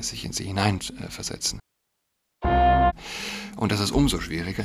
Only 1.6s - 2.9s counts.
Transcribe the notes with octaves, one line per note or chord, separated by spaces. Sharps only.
C2 F4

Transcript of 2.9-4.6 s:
Äh, und das ist umso schwieriger